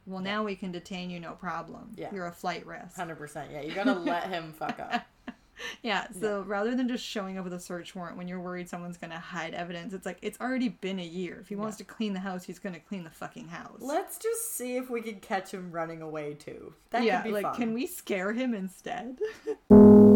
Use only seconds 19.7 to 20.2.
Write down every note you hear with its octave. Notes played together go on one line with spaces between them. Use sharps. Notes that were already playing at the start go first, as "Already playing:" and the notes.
Already playing: G#3 B3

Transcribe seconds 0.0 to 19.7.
well, now we can detain you, no problem. Yeah. You're a flight risk. 100%. Yeah, you got to let him fuck up. Yeah, so yeah. rather than just showing up with a search warrant when you're worried someone's going to hide evidence, it's like it's already been a year. If he wants to clean the house, he's going to clean the fucking house. Let's just see if we can catch him running away too. That yeah, like fun. can we scare him instead?